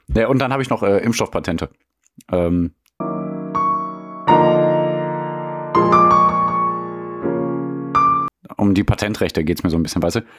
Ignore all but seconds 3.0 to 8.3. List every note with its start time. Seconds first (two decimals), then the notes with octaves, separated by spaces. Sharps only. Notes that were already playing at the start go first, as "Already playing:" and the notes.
Already playing: D#3 F#3 A#3 C#4 E4 D6
3.55 C#6
4.27 D3 F3 A#3 D#4 A#5
5.75 A#2 F3 G#3 C6
5.92 D6
6.11 C#6
6.29 C#6
6.48 C#6
7.21 C#3 F3 A#3 C#4 F4
7.95 D6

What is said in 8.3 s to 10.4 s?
um die Patentrechte geht's mir so ein bisschen, weißt du?